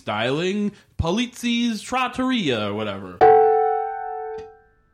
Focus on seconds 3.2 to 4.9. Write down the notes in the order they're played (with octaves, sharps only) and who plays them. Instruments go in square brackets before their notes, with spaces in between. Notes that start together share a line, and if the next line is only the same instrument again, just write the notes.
[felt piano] A4 F#5 G5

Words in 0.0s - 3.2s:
Dialing Polizzi's Trattoria or whatever.